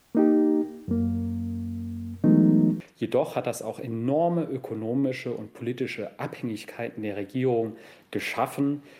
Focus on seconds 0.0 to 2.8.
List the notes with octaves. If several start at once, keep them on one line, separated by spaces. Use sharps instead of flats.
A#3 D#4 G4
F#2 A#3
E3 F#3 G#3 A3 B3 D#4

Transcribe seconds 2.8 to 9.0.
Jedoch hat das auch enorme ökonomische und politische Abhängigkeiten der Regierung geschaffen,